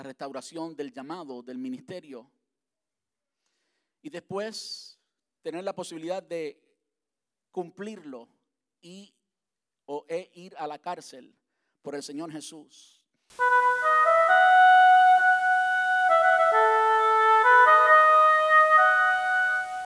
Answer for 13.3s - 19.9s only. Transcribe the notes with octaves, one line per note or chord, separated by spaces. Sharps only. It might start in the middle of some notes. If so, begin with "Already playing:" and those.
B4
B4
B4
D#5
E5
F#5
F#5
E5
F#5
E5
A4
B4
D#5
D#5
F#5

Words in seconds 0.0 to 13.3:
restauración del llamado, del ministerio. Y después tener la posibilidad de cumplirlo y o e ir a la cárcel por el Señor Jesús.